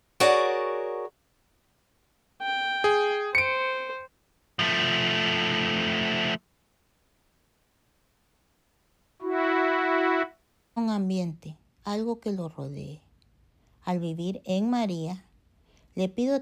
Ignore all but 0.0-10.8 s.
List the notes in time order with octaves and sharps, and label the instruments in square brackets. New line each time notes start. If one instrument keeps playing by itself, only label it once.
[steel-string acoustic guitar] F#4 G#4 A#4 C#5 D5 F#5
[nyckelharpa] G5
[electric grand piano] G#4
[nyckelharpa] C5 [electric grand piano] C#7 D7
[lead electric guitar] F3 A3
[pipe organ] E4 F#4